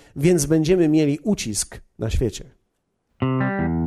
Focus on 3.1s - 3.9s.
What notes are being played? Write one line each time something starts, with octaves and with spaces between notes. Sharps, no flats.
C3
G3
E2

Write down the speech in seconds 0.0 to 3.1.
więc będziemy mieli ucisk na świecie.